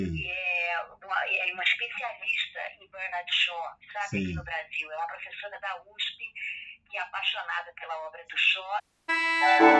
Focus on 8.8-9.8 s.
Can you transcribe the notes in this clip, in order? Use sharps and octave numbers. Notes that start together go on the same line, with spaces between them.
E4
D5 F#5 G5 A5
D#2 D4 E4 A4 D5 E5 F#5